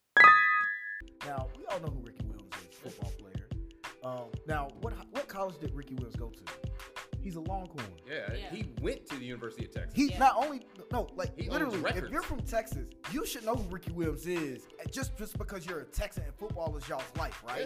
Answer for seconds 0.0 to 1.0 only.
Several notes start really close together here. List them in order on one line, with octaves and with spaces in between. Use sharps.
G#6 B6 D#6 A6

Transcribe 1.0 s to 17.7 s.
Now we all know who Ricky Williams is, football player. Um, now what what college did Ricky Williams go to? He's a Longhorn. Yeah, Yeah. he went to the University of Texas. He Yeah. not only no like He literally. If you're from Texas, you should know who Ricky Williams is. Just just because you're a Texan and football is y'all's life, right?